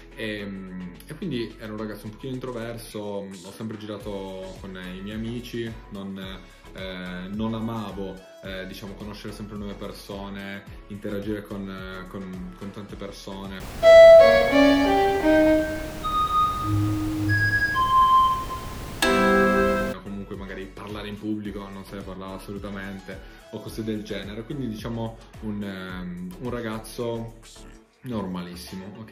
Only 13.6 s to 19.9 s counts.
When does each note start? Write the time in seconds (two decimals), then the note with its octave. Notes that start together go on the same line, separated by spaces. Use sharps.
13.83 E5
14.20 A#3 C#5
14.50 C#4 D5
14.87 G4
15.23 D#4
16.04 D#6
16.63 G#2
17.29 G#6
17.75 C6
19.02 G3 B3 E4 G4 C5